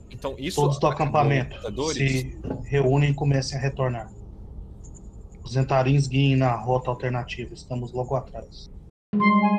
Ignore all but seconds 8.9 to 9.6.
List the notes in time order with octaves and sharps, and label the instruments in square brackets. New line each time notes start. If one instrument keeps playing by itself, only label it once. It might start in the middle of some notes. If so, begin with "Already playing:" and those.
[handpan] G#3
[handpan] G3 [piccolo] C6
[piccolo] G#5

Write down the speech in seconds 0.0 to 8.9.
Então isso. Todos do acampamento se reúnem e comecem a retornar. Os entarins guiem na rota alternativa. Estamos logo atrás.